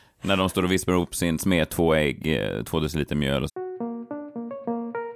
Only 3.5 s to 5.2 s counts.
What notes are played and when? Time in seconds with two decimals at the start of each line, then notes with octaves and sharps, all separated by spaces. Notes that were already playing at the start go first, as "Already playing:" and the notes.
3.56 F#4
3.80 A#3
4.11 D4
4.36 A#3
4.51 C#5
4.67 A#3
4.95 A#4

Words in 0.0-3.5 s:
när de står och vispar ihop sin smet, två ägg, eh, två deciliter mjöl och